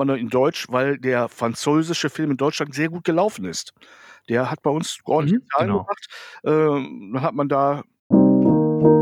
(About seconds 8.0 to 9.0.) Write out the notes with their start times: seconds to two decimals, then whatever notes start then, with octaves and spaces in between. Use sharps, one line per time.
8.10 C3 G3 C4 D#4
8.45 D#3 A#3 D#4
8.81 D#3 A#3 D#4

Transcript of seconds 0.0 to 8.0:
man in Deutsch, weil der französische Film in Deutschland sehr gut gelaufen ist. Der hat bei uns ordentlich mhm, genau. gemacht. Ähm, dann hat man da,